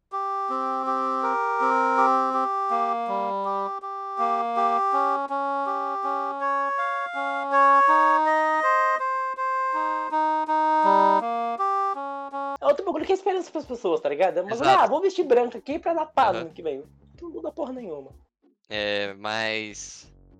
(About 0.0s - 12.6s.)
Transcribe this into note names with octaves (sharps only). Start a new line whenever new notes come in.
G4
C4
G4
A#4
C4
G4
G4
A#3
G3
G4
G4
A#3
G4
C#4
C#4
G4
C#4
C#5
F5
C#4
C#5
D#4
D#5
C5
C5
C5
D#4
D#4
D#4
G3
A#3
G4
C#4
C#4